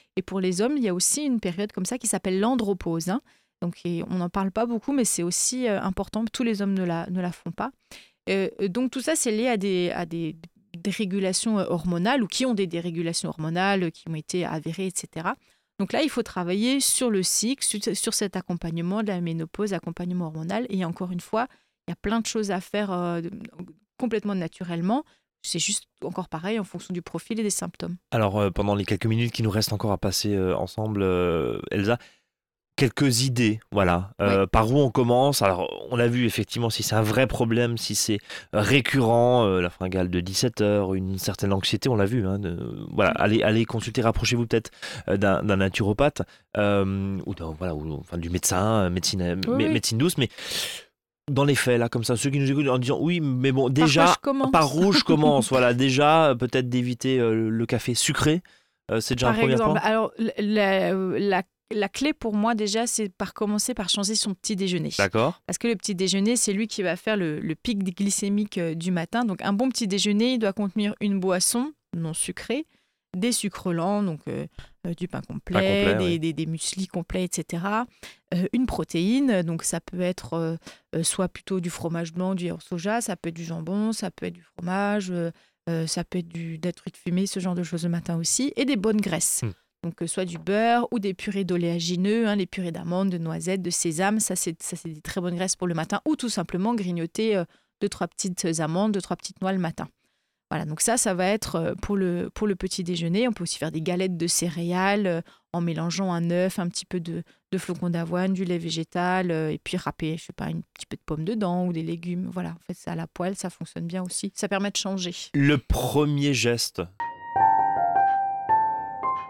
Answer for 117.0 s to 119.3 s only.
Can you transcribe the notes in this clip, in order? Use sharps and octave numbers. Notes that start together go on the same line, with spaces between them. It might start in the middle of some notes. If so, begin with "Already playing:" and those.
Already playing: A#5
G5
A5
G5
F5
G5
A5
C6